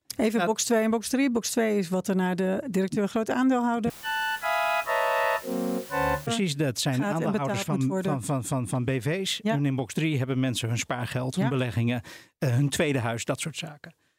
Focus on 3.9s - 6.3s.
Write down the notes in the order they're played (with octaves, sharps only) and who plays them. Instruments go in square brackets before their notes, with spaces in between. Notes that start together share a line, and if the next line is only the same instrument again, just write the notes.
[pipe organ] A5 F#6
E5 F5 G#5 B5 D#6
B4 C#5 D#5 E5 A5 A#5
F#3 A#3 C4
D2 C#4 B4 C5 F#5 A5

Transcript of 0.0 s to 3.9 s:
Even Nou, box 2 en box 3. Box 2 is wat er naar de directeur groot aandeelhouder.